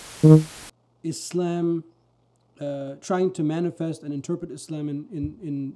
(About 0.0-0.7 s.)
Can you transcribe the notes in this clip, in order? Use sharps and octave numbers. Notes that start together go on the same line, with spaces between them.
D#3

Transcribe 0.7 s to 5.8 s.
Islam, uh, trying to manifest and interpret Islam in, in, in